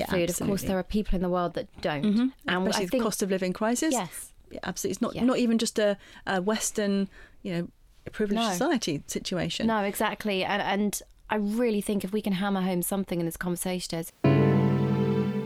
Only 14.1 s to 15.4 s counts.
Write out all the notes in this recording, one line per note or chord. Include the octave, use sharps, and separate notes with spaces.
C#2 G2 C#3 G3 B3 E4 F4 A4